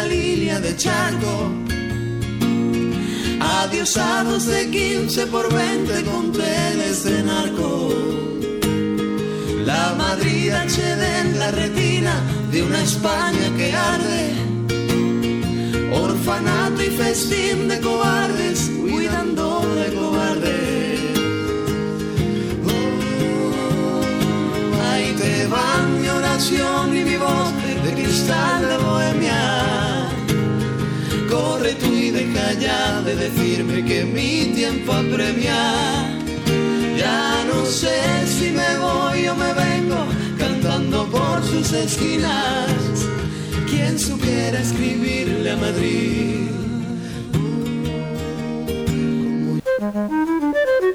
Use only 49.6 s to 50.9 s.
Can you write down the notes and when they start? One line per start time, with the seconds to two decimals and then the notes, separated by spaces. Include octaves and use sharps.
49.66 C5
49.80 G#3
49.93 G#3
50.10 D#4
50.26 E4
50.41 D4
50.54 D5
50.66 C5
50.81 F#4